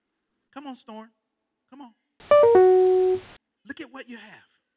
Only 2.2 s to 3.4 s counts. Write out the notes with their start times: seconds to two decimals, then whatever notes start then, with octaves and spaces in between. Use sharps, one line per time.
2.31 D5
2.43 A#4
2.55 F#4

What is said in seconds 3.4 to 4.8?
Look at what you have.